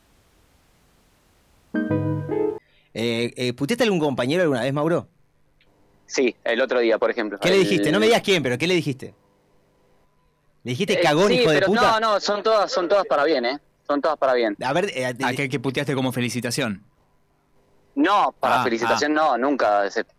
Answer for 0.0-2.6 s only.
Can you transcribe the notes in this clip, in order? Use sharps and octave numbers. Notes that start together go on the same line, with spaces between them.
G#3 A#3 D#4 G6
G#2 D3 D#4 B4
D#4 F4 G#4 A4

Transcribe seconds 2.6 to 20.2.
Eh, eh, ¿Puteaste a algún compañero alguna vez, Mauro? Sí, el otro día, por ejemplo. ¿Qué le dijiste? No me digas quién, pero ¿qué le dijiste? ¿Le dijiste Eh, cagón, sí, hijo de puta? No, no, son todas, son todas para bien, ¿eh? Son todas para bien. A ver, eh, Aquel que puteaste como felicitación. No, para Ah, felicitación no, nunca.